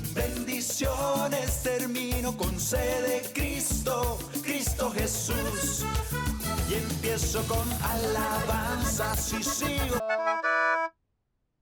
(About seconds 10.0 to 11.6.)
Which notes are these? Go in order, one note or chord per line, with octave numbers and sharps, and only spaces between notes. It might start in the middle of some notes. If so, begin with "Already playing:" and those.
Already playing: A3
F#5 A5
E4
E5 G#5
E4 B4 D5